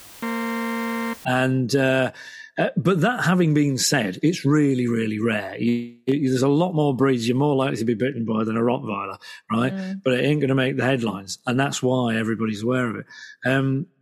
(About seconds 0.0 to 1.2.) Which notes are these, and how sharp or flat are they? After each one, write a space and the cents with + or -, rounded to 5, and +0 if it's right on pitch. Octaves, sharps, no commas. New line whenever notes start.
A#3 -25 C5 +0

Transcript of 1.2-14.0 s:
And, uh, uh, but that having been said, it's really, really rare. You, you, there's a lot more breeds you're more likely to be bitten by than a Rottweiler, right? Mm. But it ain't going to make the headlines. And that's why everybody's aware of it. Um,